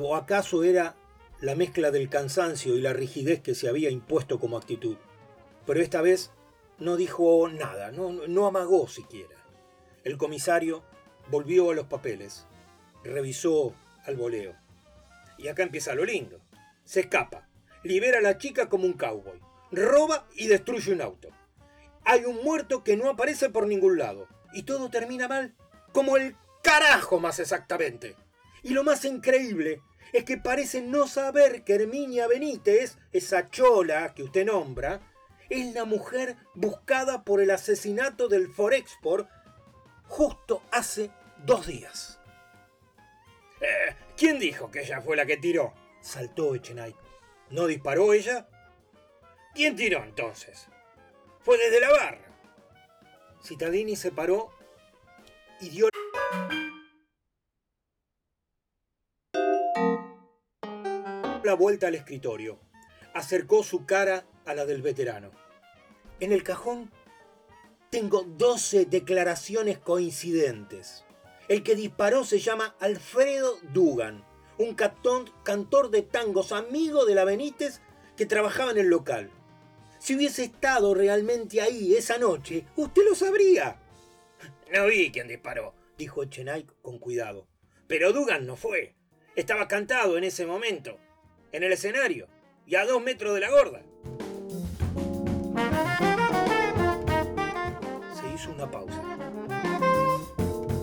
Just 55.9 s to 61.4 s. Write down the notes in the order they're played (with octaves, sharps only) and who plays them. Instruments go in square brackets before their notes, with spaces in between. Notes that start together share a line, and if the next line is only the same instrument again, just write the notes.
[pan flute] G#4
[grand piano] B4 D5 D6 [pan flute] C#5
[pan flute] F#3
[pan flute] D#4 [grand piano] G6 D7 G7
[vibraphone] D#4 F#4 G4 C5 E5 F5
F5
F#3 A3 C4 A#4 A5 D#6
[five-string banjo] G#3
[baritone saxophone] G4
G3
[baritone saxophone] D#2 [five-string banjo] B3 C#4 G4